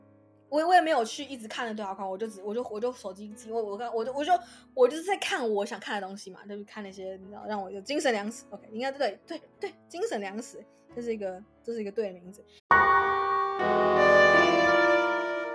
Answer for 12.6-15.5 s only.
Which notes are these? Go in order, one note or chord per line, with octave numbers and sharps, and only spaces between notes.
G4 C#6 F#6 A#6
F2 E3 G#3 F#4
D5
E4 F4
A#4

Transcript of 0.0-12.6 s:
我我也没有去一直看着对话框，我就只我就我就手机机，我我刚我就我就我就是在看我想看的东西嘛，就是看那些你知道让我有精神粮食。OK，应该对对对，精神粮食，这是一个这是一个对的名字。